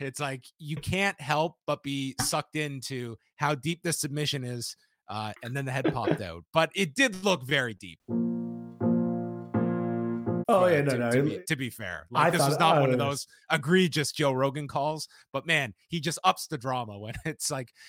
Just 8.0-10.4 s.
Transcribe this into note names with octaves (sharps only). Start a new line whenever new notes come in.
A#2 F3 A#3
A#2 F3 A#3
A#2 F3 A#3
A#2 F3